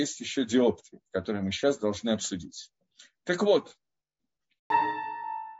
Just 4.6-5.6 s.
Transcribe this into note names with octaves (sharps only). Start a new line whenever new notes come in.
A5 A#5 A6 A#6 E7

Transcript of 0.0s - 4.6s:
есть еще диоптрии, которые мы сейчас должны обсудить. Так вот,